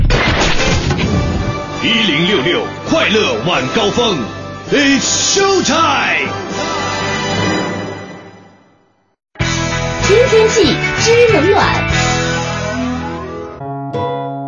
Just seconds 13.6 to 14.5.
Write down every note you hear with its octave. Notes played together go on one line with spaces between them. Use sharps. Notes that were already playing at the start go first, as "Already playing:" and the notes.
Already playing: C#3
C#3 B4